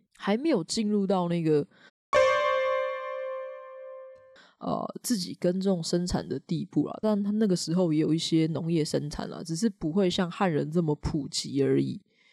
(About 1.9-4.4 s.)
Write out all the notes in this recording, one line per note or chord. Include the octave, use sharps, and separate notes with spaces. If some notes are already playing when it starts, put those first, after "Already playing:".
C5 D5 C#6